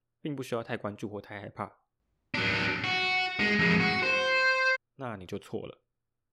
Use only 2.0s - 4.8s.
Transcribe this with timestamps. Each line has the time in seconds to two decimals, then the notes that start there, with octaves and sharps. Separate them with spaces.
2.34 F#3 D4
2.84 F#4
3.40 G#3
3.59 F2 G#3
3.80 F#4
4.03 C5